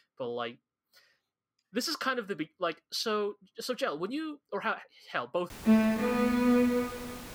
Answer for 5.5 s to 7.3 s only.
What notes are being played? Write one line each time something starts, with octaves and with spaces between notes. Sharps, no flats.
A3
B3